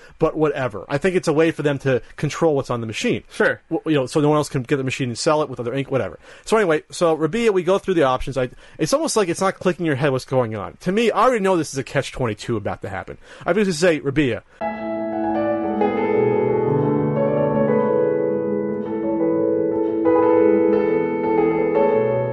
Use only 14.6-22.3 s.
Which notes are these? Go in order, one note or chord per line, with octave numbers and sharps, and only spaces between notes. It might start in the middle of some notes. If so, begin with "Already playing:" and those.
A3 E5 G#5
A2
A3
A2 F#5
G#5
A2
D5 F#5
A2
G#3 A4
B3 G#4
B3 A4
B2
B2
B2
D3
A3
D3
A3 C#5
D5
A3 A4 C#5
A3
C#5
G#3 G#4 B4
A2
B3
G#3
G#3
G#3
A3 A4
A2 A4
E3 A4 C#5
A2 G#4 B4
E3
A2
A2 A4
A2
A2 G#4 B4
G#4
A2 A4
G#3
G#3
E3 A4
B3
B3
E3 A4
B3 G#4
A4
B3
A3 A4 C#5
B2
B2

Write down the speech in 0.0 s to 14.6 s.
But whatever. I think it's a way for them to control what's on the machine. Sure. W- you know, so no one else can get the machine and sell it with other ink, whatever. So anyway, so Rabia, we go through the options. I, it's almost like it's not clicking your head what's going on. To me, I already know this is a catch twenty two about to happen. I basically say, Rabia,